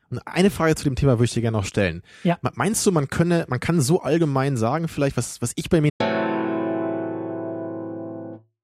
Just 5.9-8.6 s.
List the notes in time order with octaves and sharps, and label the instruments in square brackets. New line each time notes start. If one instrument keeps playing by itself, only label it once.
[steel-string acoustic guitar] A2 C3 E3 F#3 A3 C4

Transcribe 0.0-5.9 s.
Und eine Frage zu dem Thema würde ich dir gerne noch stellen. Ja. Meinst du, man könne, man kann so allgemein sagen, vielleicht, was, was ich bei mir